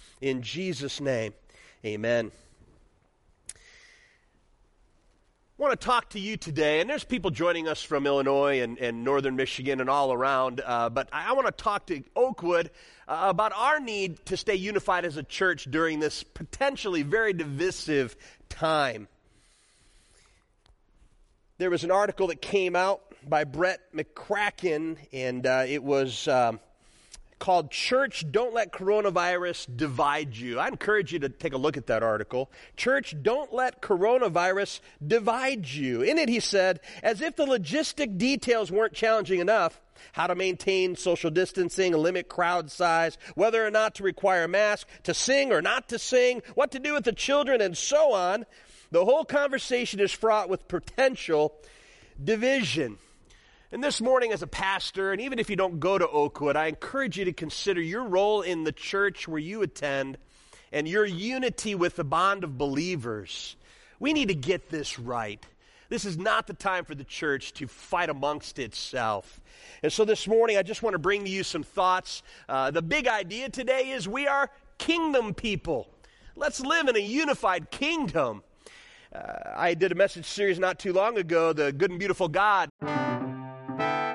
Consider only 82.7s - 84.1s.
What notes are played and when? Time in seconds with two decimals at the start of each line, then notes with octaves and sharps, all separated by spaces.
82.82 D3 G3 B3 D4
82.95 C3
83.08 B2
83.20 C3
83.68 C3
83.78 D3 B3 E4 A4 E5 G5